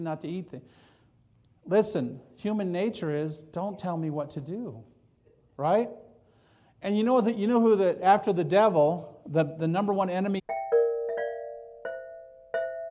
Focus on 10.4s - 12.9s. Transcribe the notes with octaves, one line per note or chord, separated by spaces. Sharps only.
E5 G5
A#4 D5
E5
D5 F5
C5 E5
C5 E5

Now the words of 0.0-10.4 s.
him not to eat things. Listen, human nature is don't tell me what to do, right? And you know that you know who that after the devil, the, the number one enemy